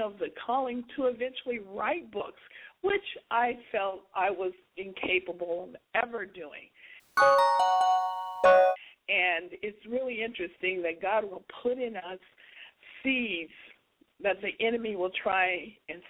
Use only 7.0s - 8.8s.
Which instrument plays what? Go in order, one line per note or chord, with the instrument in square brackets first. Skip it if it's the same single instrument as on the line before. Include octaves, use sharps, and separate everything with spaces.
[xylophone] C#5 G#5 D#6 F#6 [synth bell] C#6
[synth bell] A#5
F#5
F#5
[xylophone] C#5 F#5 C#6 F#6 [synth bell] D#5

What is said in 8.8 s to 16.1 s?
And it's really interesting that God will put in us seeds that the enemy will try and